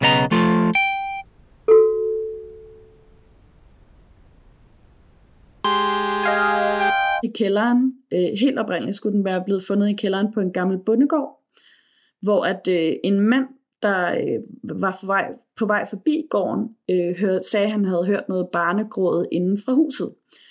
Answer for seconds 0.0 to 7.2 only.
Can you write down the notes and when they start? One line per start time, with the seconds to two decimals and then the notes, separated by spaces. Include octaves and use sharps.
0.01 B1 C#3 B3 D#5 A#5
0.31 F3 A3 F4
0.75 G5
1.68 F#4 A4
5.64 G#3 G4 C6
6.23 D#5 F5 G#5
6.80 G5